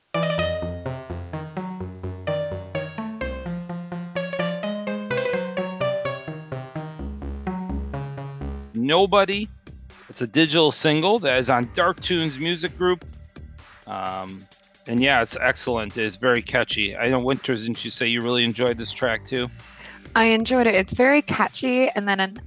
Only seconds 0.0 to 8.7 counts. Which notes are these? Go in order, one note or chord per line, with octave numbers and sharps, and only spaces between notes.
E3 D5
D#5
D5
F2 D#5
F2
C3
F2
D#3
F#3
F#2
F#2
D#3 D5
F#2
D#3 C#5
A3
C2 C5
F3
F3
F3
F3 C#5
C#5
F3 D5
G#3 D#5
G#3 C5
C3 B4
C5
B4
F#3 C5
F#3 C#5
C3 D5
C3 C#5
D#3
C3
D#3
C#2
C#2
F#3
C#2
C#3
C#3
C#2